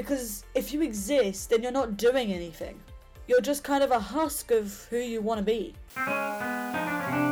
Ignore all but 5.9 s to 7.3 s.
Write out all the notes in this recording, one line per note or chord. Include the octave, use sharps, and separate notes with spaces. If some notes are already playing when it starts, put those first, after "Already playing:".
C4
G#3 C#4
B3
F3 D#4
D4
C#4
C3
D4